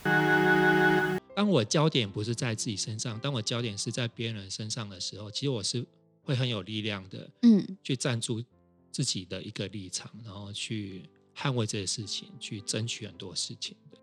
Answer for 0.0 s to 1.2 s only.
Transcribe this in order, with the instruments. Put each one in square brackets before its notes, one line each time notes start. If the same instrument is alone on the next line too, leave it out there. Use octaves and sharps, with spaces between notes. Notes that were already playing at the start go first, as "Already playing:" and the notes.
[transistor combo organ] D#3 F#3 F#4 G#4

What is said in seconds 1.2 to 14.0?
当我焦点不是在自己身上，当我焦点是在别人身上的时候，其实我是会很有力量的。嗯，去站住自己的一个立场，然后去捍卫这些事情，去争取很多事情的。